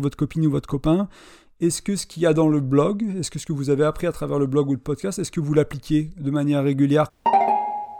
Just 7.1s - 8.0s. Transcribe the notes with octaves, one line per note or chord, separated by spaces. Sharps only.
A#5
G5
F5
G#5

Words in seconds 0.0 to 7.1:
votre copine ou votre copain, est-ce que ce qu'il y a dans le blog, est-ce que ce que vous avez appris à travers le blog ou le podcast, est-ce que vous l'appliquez de manière régulière,